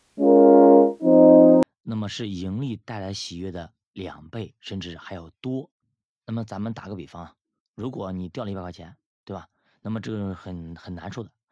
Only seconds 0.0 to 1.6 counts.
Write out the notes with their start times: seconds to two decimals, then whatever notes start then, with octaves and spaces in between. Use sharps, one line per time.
0.19 G#3 C#4 F4 A#4
1.03 F3 C4 D#4